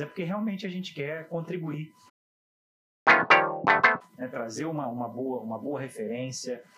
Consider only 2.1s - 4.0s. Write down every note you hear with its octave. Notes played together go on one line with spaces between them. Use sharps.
D#3 E3 A3 B3 C#4 F4
D#3 F3 G3 G4 C#5 D5
G2 D3 A3
A3 B3 C5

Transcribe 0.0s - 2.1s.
é porque realmente a gente quer contribuir,